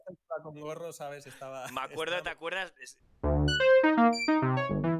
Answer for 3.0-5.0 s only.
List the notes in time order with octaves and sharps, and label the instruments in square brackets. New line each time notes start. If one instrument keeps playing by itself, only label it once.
[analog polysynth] D2
F#6
C5
D#4
A#3
D7
D#4
C3
C#5
G1
E3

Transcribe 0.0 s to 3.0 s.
con gorro, ¿sabes? Estaba. Me acuerdo, ¿te acuerdas?